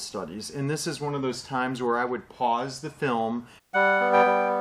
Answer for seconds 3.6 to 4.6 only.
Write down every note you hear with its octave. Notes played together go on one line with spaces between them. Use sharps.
G3 F#5
B3
G5
G3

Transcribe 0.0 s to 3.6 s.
studies, and this is one of those times where I would pause the film